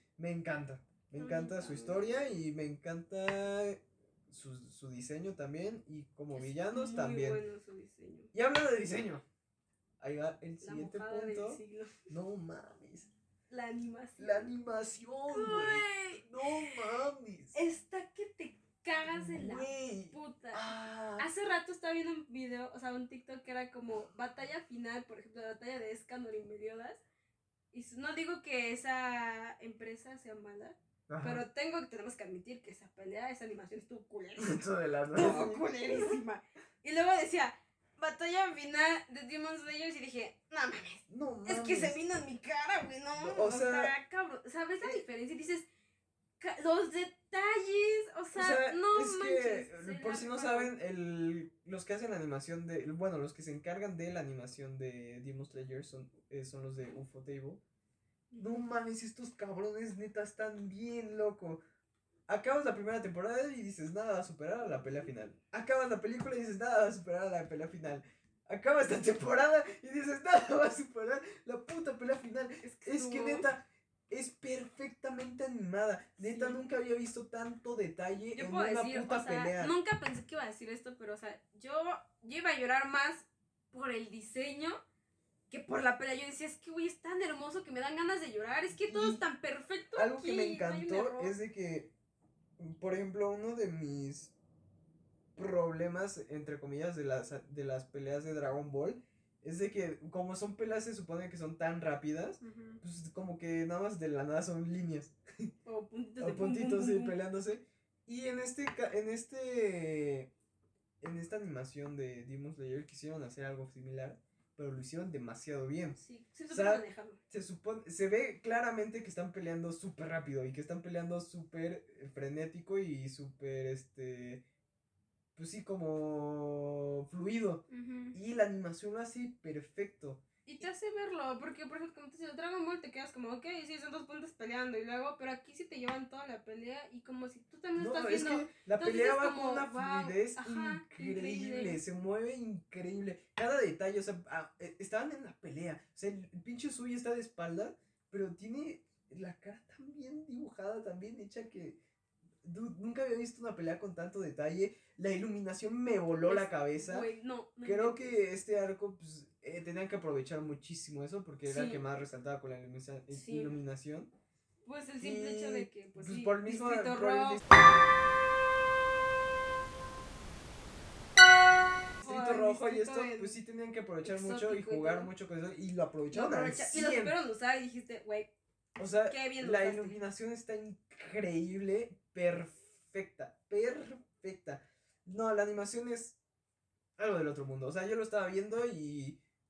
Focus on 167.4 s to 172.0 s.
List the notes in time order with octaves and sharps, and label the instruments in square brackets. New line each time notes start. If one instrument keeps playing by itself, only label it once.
[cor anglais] C5 [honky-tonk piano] D6 A6 B6
[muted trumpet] F#4 [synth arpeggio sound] F#6 B6